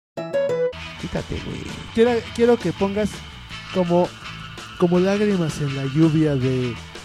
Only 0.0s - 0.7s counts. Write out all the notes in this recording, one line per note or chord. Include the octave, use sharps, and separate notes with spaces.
E3 E5
E2 C#5
E3 B4